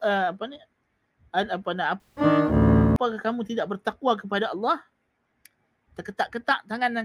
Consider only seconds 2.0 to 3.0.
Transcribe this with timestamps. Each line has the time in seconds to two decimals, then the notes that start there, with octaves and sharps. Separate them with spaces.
2.18 D#3 D4
2.49 A1 D2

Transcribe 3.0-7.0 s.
apakah kamu tidak bertakwa kepada Allah? Terketak-ketak tangan dan